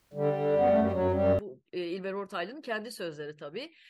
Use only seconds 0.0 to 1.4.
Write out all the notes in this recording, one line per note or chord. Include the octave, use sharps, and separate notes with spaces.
D3 G3
D3
F#2 B3
F#2 A3
G3
F#2 F#3
F#2 G3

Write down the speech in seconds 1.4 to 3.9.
Bu e, İlber Ortaylı'nın kendi sözleri tabii.